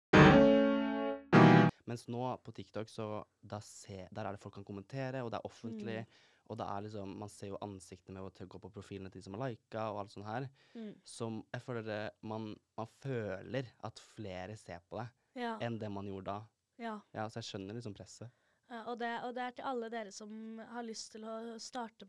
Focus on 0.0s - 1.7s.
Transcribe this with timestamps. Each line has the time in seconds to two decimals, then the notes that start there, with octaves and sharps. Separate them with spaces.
0.13 G1 D2 D3 D#3 F#3 G3
0.31 A3 C#4
1.33 B2 D#3 E3 G3 A#3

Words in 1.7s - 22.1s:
Mens nå på TikTok, så da se, der er det folk kan kommentere, og det er offentlig. Mm. Og det er liksom, man ser jo ansiktene med å gå på profilene til de som har lika, og alt sånt her. Mm. Som jeg føler det, man, man føler at flere ser på det, Ja. enn det man gjorde da. ja. Ja, så jeg skjønner liksom presset. Ja, og, det, og det er til alle dere som har lyst til å starte